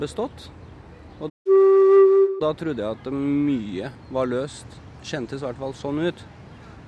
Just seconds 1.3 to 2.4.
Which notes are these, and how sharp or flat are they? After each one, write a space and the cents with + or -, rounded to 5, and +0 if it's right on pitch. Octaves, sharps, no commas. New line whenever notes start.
G4 -20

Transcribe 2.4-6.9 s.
da trodde jeg at mye var løst. Kjentes i hvert fall sånn ut.